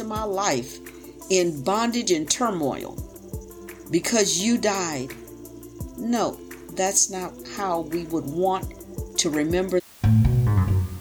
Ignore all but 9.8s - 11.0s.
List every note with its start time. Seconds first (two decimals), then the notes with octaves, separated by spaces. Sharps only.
10.04 A2
10.25 B2
10.46 G#2
10.57 F#2
10.68 F#2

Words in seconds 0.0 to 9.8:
of my life in bondage and turmoil because you died. No, that's not how we would want to remember